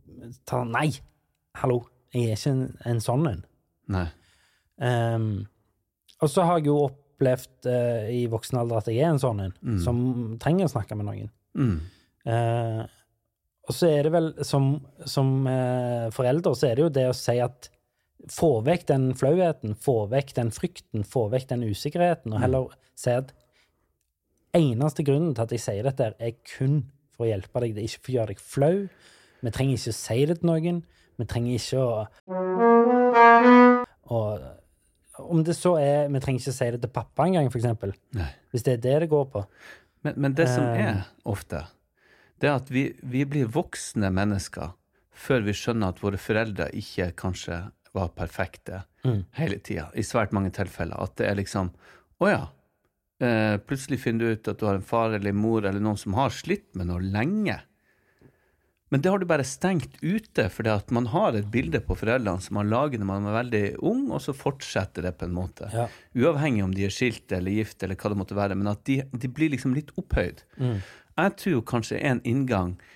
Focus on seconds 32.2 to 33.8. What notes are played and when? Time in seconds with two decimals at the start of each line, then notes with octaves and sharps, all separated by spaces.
32.29 F#3
32.57 A#3
32.85 B3
33.12 A#3
33.41 B3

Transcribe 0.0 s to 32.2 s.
tar Nei! Hallo, jeg er ikke en, en sånn en. Ehm, og så har jeg jo opplevd uh, i voksen alder at jeg er en sånn en, som trenger å snakke med noen. Mm. Uh, og så er det vel som, som uh, forelder, så er det jo det å si at få vekk den flauheten, få vekk den frykten, få vekk den usikkerheten, og heller si at eneste grunnen til at jeg sier dette, er kun for å hjelpe deg, det er ikke for å gjøre deg flau. Vi trenger ikke å si det til noen. Vi trenger ikke å,